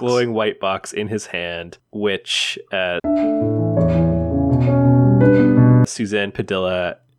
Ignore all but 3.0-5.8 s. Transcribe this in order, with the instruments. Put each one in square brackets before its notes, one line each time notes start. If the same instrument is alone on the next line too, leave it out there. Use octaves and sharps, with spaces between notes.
[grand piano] D4 E5
A3
A2
E3
E2 C#5
E3
E2
C#3
B2
C#4
B2
G3
D4 B4
B3
B2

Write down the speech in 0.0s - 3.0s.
glowing white box in his hand, which uh,